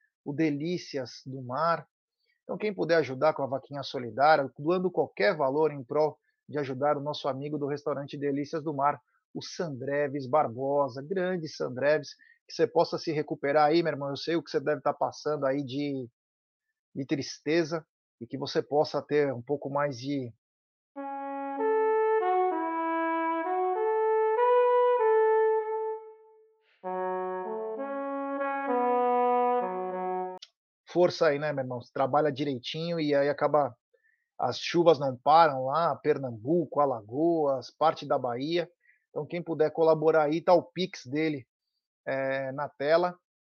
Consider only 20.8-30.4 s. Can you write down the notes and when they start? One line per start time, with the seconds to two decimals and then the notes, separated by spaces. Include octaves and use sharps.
20.97 C#4
21.59 A4
22.21 F#4
22.51 E4
23.44 F#4
23.75 A4
24.37 B4
24.99 A4
25.61 A4
26.84 F#3
27.45 A3
27.77 C#4
28.39 C#4
28.68 B3
29.61 F#3
29.92 F#3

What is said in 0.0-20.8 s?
o Delícias do Mar. Então, quem puder ajudar com a vaquinha solidária, doando qualquer valor em prol de ajudar o nosso amigo do restaurante Delícias do Mar, o Sandreves Barbosa, grande Sandreves, que você possa se recuperar aí, meu irmão. Eu sei o que você deve estar passando aí de, de tristeza e que você possa ter um pouco mais de